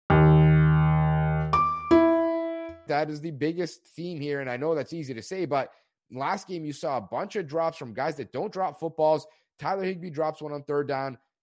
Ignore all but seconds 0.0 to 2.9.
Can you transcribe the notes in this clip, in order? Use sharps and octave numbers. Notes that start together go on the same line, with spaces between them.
D#2
D6
E4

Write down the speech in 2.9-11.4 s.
That is the biggest theme here. And I know that's easy to say, but last game you saw a bunch of drops from guys that don't drop footballs. Tyler Higbee drops one on third down.